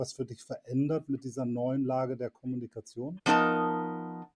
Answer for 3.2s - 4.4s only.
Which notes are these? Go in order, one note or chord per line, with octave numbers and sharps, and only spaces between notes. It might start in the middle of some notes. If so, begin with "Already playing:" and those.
F3 B3 D#4 A#4 A5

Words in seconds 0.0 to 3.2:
was für dich verändert mit dieser neuen Lage der Kommunikation?